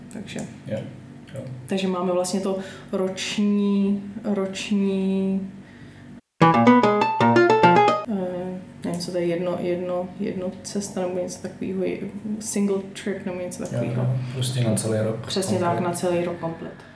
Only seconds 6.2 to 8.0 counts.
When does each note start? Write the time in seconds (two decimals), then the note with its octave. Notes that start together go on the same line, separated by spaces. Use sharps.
6.42 E3
6.54 A#2
6.67 B3
6.83 G#3
7.01 A5
7.20 A#2
7.36 F4
7.50 A4
7.63 F3
7.76 G#4
7.88 D#5